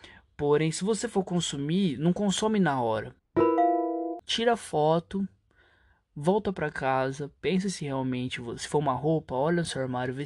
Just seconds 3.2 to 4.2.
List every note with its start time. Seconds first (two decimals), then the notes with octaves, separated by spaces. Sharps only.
3.37 E4 F4 A#4 B4 B5
3.58 F5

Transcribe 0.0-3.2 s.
Porém, se você for consumir, não consome na hora.